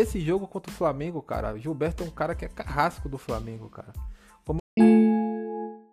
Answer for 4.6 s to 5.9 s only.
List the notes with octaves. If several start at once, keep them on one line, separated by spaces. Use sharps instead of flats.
A3 F4 G#5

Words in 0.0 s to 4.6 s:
esse jogo contra o Flamengo, cara, Gilberto é um cara que é carrasco do Flamengo, cara. Como